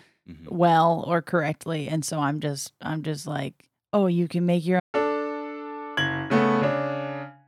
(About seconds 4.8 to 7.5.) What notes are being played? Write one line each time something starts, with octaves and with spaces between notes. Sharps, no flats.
D4 A4
F#1 G#6 F#7
C#3 A3 B3
C#3 D4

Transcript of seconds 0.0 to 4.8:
Mhm. well or correctly and so I'm just I'm just like, "Oh, you can make your